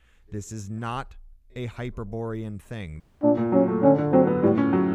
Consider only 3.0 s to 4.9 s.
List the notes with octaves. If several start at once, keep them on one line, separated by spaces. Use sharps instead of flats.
A#2 D4
A#2
F#3 C#4
A3
D3 C#4
D3
F#3 C4
B3
A2 G3
C#4
F#3